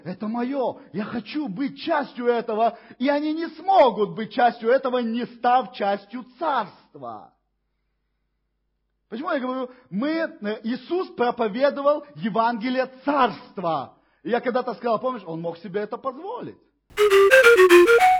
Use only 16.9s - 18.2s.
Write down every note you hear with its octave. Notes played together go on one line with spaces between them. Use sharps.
G#4
G4
C5
A#4
F#4
F4
A#4
F#5